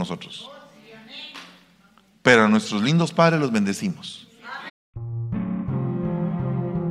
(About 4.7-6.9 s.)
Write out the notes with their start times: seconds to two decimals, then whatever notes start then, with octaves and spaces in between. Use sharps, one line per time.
4.96 A#2
5.32 F#3 A3 C#4
5.67 C3 F3 G3
6.03 E3 G#3
6.39 C3
6.75 E3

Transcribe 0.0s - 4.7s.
nosotros. Pero a nuestros lindos padres los bendecimos.